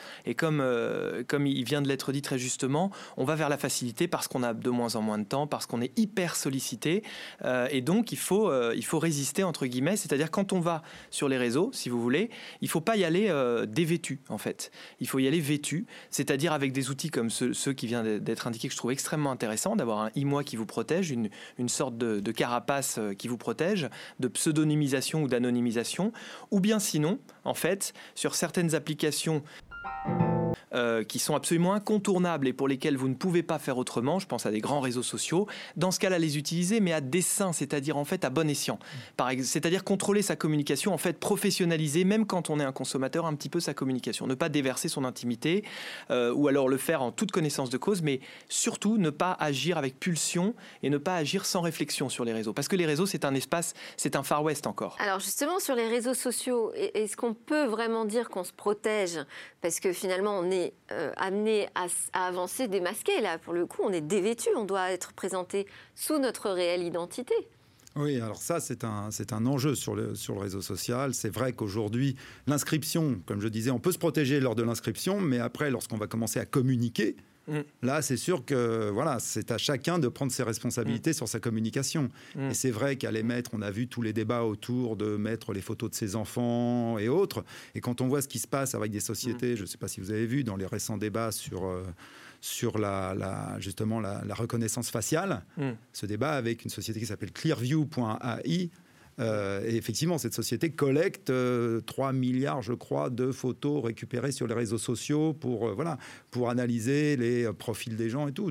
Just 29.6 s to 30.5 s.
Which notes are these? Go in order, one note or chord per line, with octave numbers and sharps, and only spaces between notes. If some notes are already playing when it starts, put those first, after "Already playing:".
F6
G5 A#5 C6 D#6 E6
B2 F3 A3 D4
E1 A#2 E3 A3 A5 D#7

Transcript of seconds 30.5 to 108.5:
euh, qui sont absolument incontournables et pour lesquelles vous ne pouvez pas faire autrement, je pense à des grands réseaux sociaux, dans ce cas-là, les utiliser, mais à dessein, c'est-à-dire en fait à bon escient. C'est-à-dire contrôler sa communication, en fait professionnaliser, même quand on est un consommateur, un petit peu sa communication. Ne pas déverser son intimité, euh, ou alors le faire en toute connaissance de cause, mais surtout ne pas agir avec pulsion et ne pas agir sans réflexion sur les réseaux. Parce que les réseaux, c'est un espace, c'est un Far West encore. Alors justement, sur les réseaux sociaux, est-ce qu'on peut vraiment dire qu'on se protège? Parce que finalement, on est euh, amené à, avancer démasqué. Là, pour le coup, on est dévêtu, on doit être présenté sous notre réelle identité. Oui, alors ça, c'est un, c'est un enjeu sur le, sur le réseau social. C'est vrai qu'aujourd'hui, l'inscription, comme je disais, on peut se protéger lors de l'inscription, mais après, lorsqu'on va commencer à communiquer, mm. Là, c'est sûr que voilà, c'est à chacun de prendre ses responsabilités mm. sur sa communication. Mm. Et c'est vrai qu'à les mettre, on a vu tous les débats autour de mettre les photos de ses enfants et autres. Et quand on voit ce qui se passe avec des sociétés, je ne sais pas si vous avez vu dans les récents débats sur euh, sur la, justement la, reconnaissance faciale, hmm. ce débat avec une société qui s'appelle Clearview.ai. Euh, et effectivement, cette société collecte 3 euh, milliards, je crois, de photos récupérées sur les réseaux sociaux pour, euh, voilà, pour analyser les profils des gens et tout.